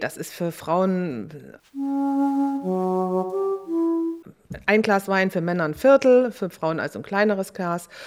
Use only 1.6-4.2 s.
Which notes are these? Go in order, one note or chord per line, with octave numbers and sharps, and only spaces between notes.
C#4
F#3
G4
E4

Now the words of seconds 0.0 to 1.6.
Das ist für Frauen